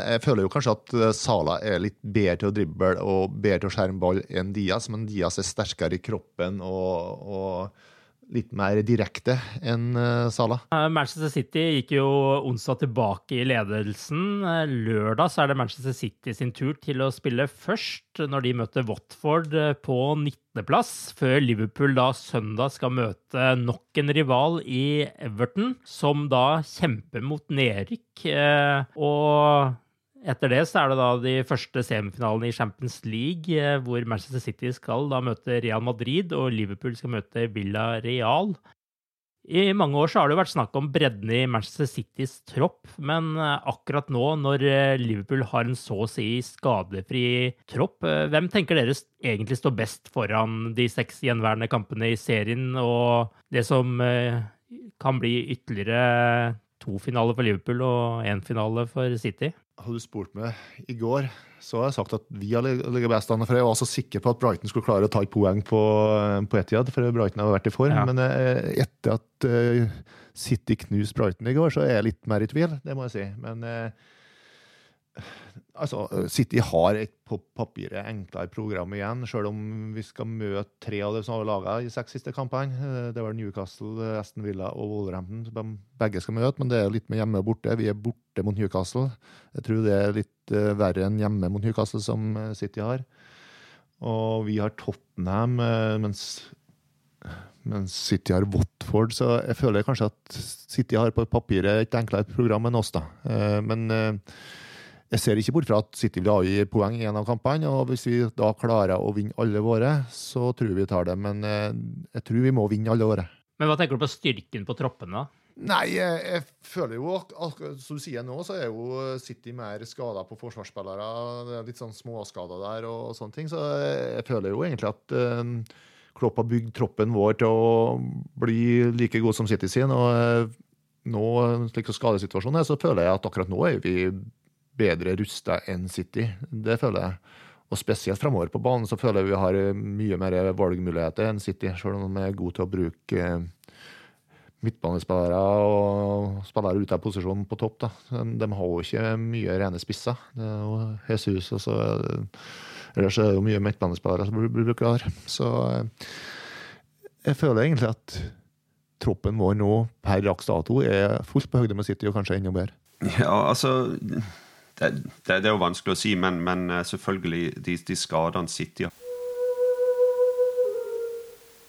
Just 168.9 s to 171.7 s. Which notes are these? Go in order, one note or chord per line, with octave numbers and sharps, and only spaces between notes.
B4
G#4
A#4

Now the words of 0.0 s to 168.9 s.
Jeg føler jo kanskje at eh, Sala er litt bedre til å drible og bedre til å skjerme ball enn Diaz, men Diaz er sterkere i kroppen og, og litt mer direkte enn Sala. Salah. Manchester City gikk jo onsdag tilbake i ledelsen. Lørdag så er det Manchester City sin tur til å spille først, når de møter Watford eh, på 19.-plass, før Liverpool da søndag skal møte nok en rival i Everton, som da kjemper mot nedrykk. Eh, og etter det så er det da de første semifinalene i Champions League, eh, hvor Manchester City skal da møte Real Madrid, og Liverpool skal møte Villa Real. I mange år så har det jo vært snakk om bredden i Manchester Citys tropp, men eh, akkurat nå, når eh, Liverpool har en så å si skadefri tropp, hvem tenker dere egentlig står best foran de seks gjenværende kampene i serien, og det som kan bli ytterligere to finaler for Liverpool og én finale for City? Hadde du spurt meg i går, så har jeg sagt at vi har ligget best an. For jeg var så sikker på at Brighton skulle klare å ta et poeng på, på Etiad, for Brighton har vært i form. Ja. Men eh, etter at uh, City knuste Brighton i går, så er jeg litt mer i tvil. Det må jeg si. Men uh, Altså, City har et på papiret enklere program igjen, selv om vi skal møte tre av dem som har laga i seks siste kampene. Eh, det var Newcastle, Aston Villa og Wolverhampton som begge skal møte, men det er litt med hjemme og borte. Vi er borte mot Newcastle. Jeg tror det er litt verre enn hjemme mot Newcastle, som eh, City har. Og vi har Tottenham, mens, mens City har Watford, så jeg føler kanskje at City har på papiret et enklere program enn oss, da. Men jeg ser ikke bort fra at City vil avgi poeng i en av kampene. og Hvis vi da klarer å vinne alle våre, så tror vi tar det. Men eh, jeg tror vi må vinne alle våre. Men hva tenker du på styrken på troppene? da? Nei, jeg, jeg, føler jo Som du sier nå, så er jo City mer skada på forsvarsspillere. Det er litt sånn småskader der og sånne ting. Så jeg føler jo egentlig at um, Klopp har bygd troppen vår til å bli like god som City sin. Og uh, nå, slik som skadesituasjonen er, så føler jeg at akkurat nå er vi bedre rusta enn City. Det føler jeg. Og spesielt framover på banen så føler jeg vi har mye mer valgmuligheter enn City, selv om de er gode til å bruke eh, midtbanespillere og spillere ute av posisjon på topp. Da. De har jo ikke mye rene spisser. Det er jo Jesus og så Ellers er det jo mye midtbanespillere som blir her. Så eh, jeg føler egentlig at troppen vår nå per dags dato er fullt på høyde med City, og kanskje enda bedre. Ja, altså det, det, det, er jo vanskelig å si, men, men eh, selvfølgelig de, de, skadene City